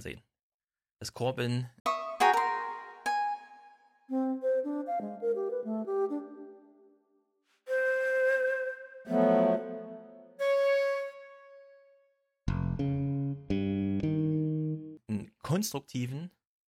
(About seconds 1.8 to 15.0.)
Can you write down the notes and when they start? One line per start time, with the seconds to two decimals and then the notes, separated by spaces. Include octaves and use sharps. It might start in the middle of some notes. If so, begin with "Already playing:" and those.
1.86 E5 C#6 D#6
2.20 F#4 G#4 G5 A#5
2.33 A#4 C6
3.06 G#5
4.09 C4
4.42 C5
4.64 D4
4.87 F5
5.01 G#3
5.21 A#4
5.36 G4
5.51 B4
5.64 A3
5.86 G4
6.10 D4
7.68 C5
9.07 F3 F#3 A3 B3
10.40 C#5
12.48 F1
12.79 C#3
13.50 G2
14.03 D#3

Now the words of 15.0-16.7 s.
einen konstruktiven,